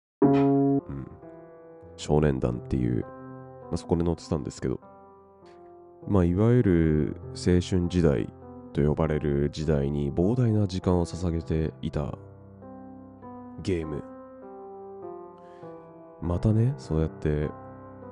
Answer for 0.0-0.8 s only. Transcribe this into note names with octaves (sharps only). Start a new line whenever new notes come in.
C#3